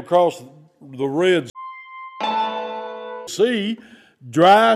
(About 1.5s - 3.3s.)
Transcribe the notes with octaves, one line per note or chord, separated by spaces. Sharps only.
C6
A3 B4 A5